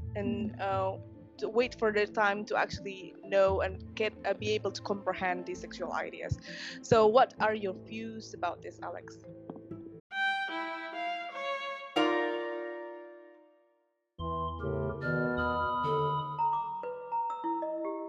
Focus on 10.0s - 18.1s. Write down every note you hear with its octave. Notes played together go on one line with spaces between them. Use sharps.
G5
E4
F5
C#5
D#4 F4 A#4 D5
E2 E3 C6
A2 C#3 G4 A#4
B2 D#3 D5 F6
E2 B5 D#6 F6
D#2 D3 A4
A#5
D6
B4
A#5
E6
E4
D#5
G4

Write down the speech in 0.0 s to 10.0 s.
and uh, to wait for their time to actually know and get uh, be able to comprehend these sexual ideas. So, what are your views about this, Alex?